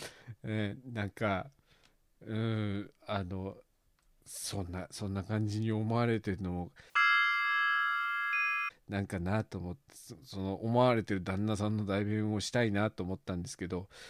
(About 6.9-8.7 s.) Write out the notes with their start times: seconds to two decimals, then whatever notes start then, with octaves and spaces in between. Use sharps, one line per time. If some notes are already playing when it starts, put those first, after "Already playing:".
6.95 D6 E6 F6 G#6 C7
8.33 D#7